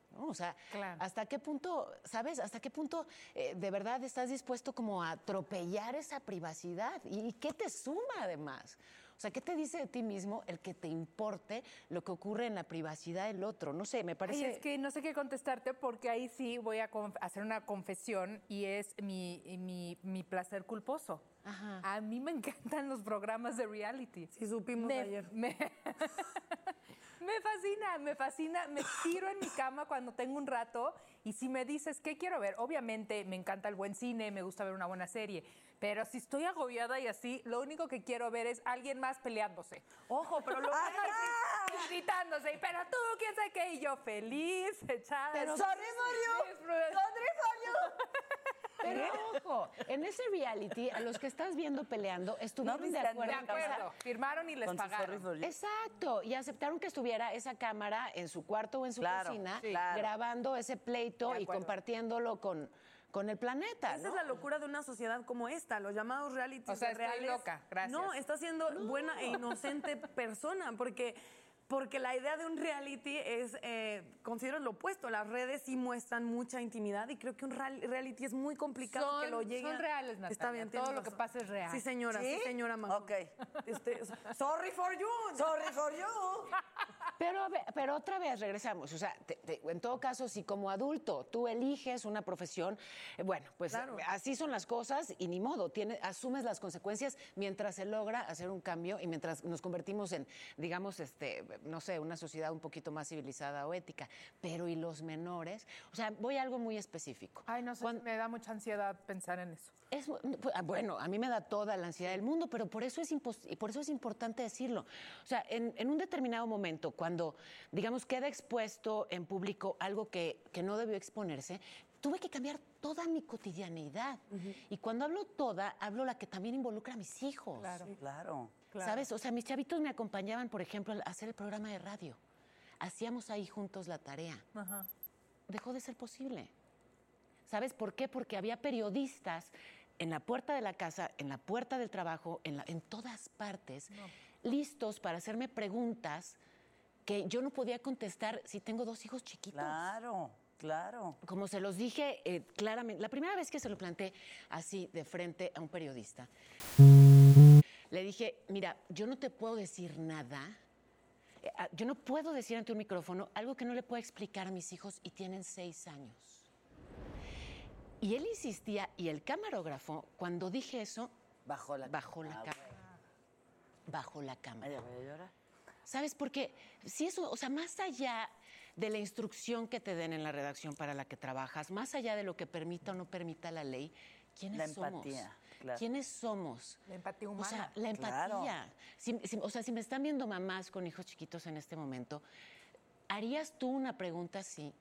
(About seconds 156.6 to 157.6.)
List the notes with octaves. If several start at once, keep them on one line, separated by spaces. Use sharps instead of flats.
C#3
C#3
D3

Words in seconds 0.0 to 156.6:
¿no? O sea, Claro. ¿hasta qué punto, sabes, hasta qué punto eh, de verdad estás dispuesto como a atropellar esa privacidad? ¿Y, y qué te suma además? O sea, ¿qué te dice de ti mismo el que te importe lo que ocurre en la privacidad del otro? No sé, me Ay, parece... es que no sé qué contestarte porque ahí sí voy a hacer una confesión y es mi, mi, mi placer culposo. Ajá. A mí me encantan los programas de reality. Sí, supimos me, ayer. Me, me fascina, me fascina. Me tiro en mi cama cuando tengo un rato y si me dices, ¿qué quiero ver? Obviamente me encanta el buen cine, me gusta ver una buena serie, pero si estoy agobiada y así, lo único que quiero ver es alguien más peleándose. Ojo, pero lo gritándose, pero tú, quién sabe qué, y yo feliz, echada. Pero sorry. Disfruta- Sorry. Pero ojo, en ese reality, a los que estás viendo peleando, estuvieron de acuerdo. De acuerdo, firmaron y les Con pagaron. Exacto, y aceptaron que estuviera esa cámara en su cuarto o en su Claro, cocina, sí. grabando ese pleito y compartiéndolo con, con el planeta. Esa ¿no? es la locura de una sociedad como esta, los llamados reality O sea, estoy reales. loca, gracias. No, está siendo buena e inocente persona, porque, porque la idea de un reality es, eh, considero lo opuesto, las redes sí muestran mucha intimidad y creo que un real- reality es muy complicado Son- que lo llegue. son reales, Natalia, Está bien, todo lo que pasa es real. Sí, señora, sí, ¿Sí? señora Majo. Ok. Este, sorry for you. Sorry for you. Pero, a ver, pero otra vez regresamos. O sea, te- te- en todo caso, si como adulto tú eliges una profesión, eh, bueno, pues Claro. así son las cosas y ni modo. Tiene, asumes las consecuencias mientras se logra hacer un cambio y mientras nos convertimos en, digamos, este, no sé, una sociedad un poquito más civilizada o ética. Pero ¿y los menores? O sea, voy a algo muy específico. Ay, no sé, me da mucha ansiedad pensar en eso. es, pues, ah, bueno, a mí me da toda la ansiedad del mundo, pero por eso es, impos- por eso es importante decirlo. O sea, en, en un determinado momento, cuando, digamos, queda expuesto en público algo que, que no debió exponerse, tuve que cambiar toda mi cotidianeidad. Y cuando hablo toda, hablo la que también involucra a mis hijos. Claro. ¿Sabes? O sea, mis chavitos me acompañaban, por ejemplo, a hacer el programa de radio. Hacíamos ahí juntos la tarea. Dejó de ser posible. ¿Sabes por qué? Porque había periodistas en la puerta de la casa, en la puerta del trabajo, en, la- en todas partes, listos para hacerme preguntas que yo no podía contestar si tengo dos hijos chiquitos. Claro, claro. Como se los dije eh, claramente, la primera vez que se lo planteé así de frente a un periodista,